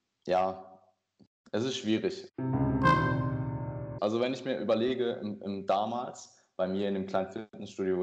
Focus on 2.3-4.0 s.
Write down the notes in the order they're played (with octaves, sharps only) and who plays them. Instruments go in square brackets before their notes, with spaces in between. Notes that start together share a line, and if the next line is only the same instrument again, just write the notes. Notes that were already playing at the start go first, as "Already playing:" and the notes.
[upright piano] C3
C#2 C#3
C3
[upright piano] D#2 D#3 [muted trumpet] C5
[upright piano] A#2
C3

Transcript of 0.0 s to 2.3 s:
ja es ist schwierig.